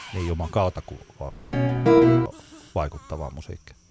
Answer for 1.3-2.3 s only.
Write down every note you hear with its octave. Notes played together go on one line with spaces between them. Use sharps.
B2 C#4
B2
A#3 E4
B2 E4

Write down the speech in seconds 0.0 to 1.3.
Niin juman kautta